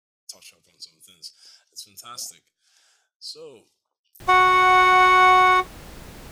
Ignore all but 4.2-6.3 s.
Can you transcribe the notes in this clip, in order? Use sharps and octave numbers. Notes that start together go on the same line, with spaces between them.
F#4 F#5